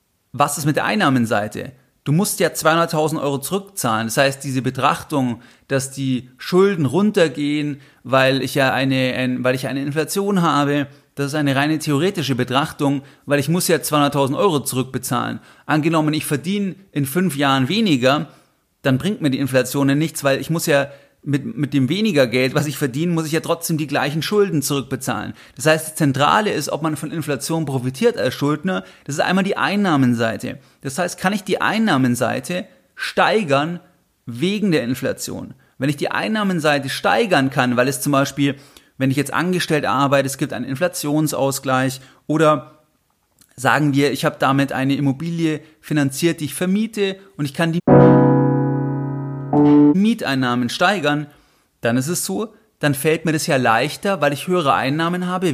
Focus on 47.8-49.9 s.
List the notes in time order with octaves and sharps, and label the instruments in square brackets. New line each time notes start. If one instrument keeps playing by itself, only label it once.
[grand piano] C#3 [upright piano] F#3 B3 D#4
[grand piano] D3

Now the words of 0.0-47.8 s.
was ist mit der Einnahmenseite? Du musst ja 200.000 Euro zurückzahlen. Das heißt, diese Betrachtung, dass die Schulden runtergehen, weil ich ja eine, ein, weil ich eine Inflation habe, das ist eine reine theoretische Betrachtung, weil ich muss ja 200.000 Euro zurückbezahlen. Angenommen, ich verdiene in fünf Jahren weniger, dann bringt mir die Inflation ja nichts, weil ich muss ja mit, mit dem weniger Geld, was ich verdiene, muss ich ja trotzdem die gleichen Schulden zurückbezahlen. Das heißt, das Zentrale ist, ob man von Inflation profitiert als Schuldner. Das ist einmal die Einnahmenseite. Das heißt, kann ich die Einnahmenseite steigern wegen der Inflation? Wenn ich die Einnahmenseite steigern kann, weil es zum Beispiel, wenn ich jetzt angestellt arbeite, es gibt einen Inflationsausgleich oder sagen wir, ich habe damit eine Immobilie finanziert, die ich vermiete und ich kann die